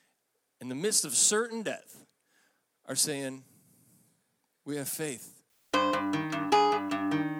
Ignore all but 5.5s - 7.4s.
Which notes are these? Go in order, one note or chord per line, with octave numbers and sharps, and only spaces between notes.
G2 C5
G2
D#3
G2
G2 G#4
G2
G2
D#3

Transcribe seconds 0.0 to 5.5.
in the midst of certain death, are saying, We have faith.